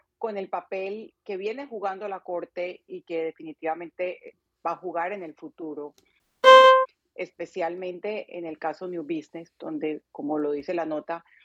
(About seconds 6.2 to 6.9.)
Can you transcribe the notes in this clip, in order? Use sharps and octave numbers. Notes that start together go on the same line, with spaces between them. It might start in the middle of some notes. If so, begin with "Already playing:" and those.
C5